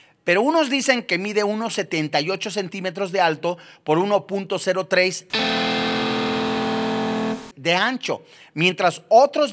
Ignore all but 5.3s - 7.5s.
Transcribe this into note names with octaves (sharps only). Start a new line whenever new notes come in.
A3 C4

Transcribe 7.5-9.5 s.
de ancho, mientras otros